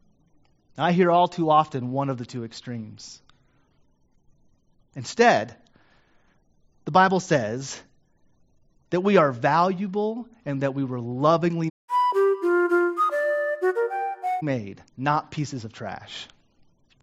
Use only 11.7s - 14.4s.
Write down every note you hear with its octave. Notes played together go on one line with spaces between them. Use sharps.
B5
G4
F4
F4
D#6
D5
F#4
A#4
G5
F#5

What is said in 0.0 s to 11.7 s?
I hear all too often one of the two extremes. Instead, the Bible says that we are valuable and that we were lovingly